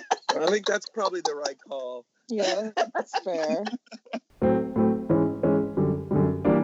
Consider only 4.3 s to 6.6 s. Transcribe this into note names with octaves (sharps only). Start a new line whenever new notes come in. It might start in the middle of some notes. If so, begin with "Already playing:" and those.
A2 F#3 A3 C4
A2 F#3 A3 C4
G#2 E3 G#3 C#4 E4
G#2 E3 G#3 C#4 E4
F#2 D3 G3
F#2 D3 G3
E3 G3 A#3 D4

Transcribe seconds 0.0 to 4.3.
I think that's probably the right call. Yeah, that's fair.